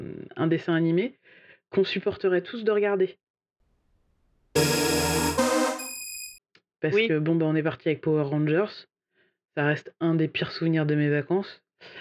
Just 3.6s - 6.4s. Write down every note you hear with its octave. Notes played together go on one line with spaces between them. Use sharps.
E2 D3 A#4 G#6 D#7 E7
B3 C4 D#4 C5
D#7